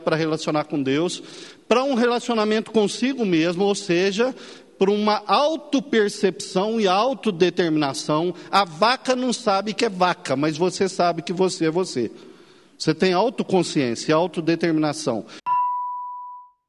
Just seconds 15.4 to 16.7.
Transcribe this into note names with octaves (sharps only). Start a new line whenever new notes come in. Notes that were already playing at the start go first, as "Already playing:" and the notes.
B5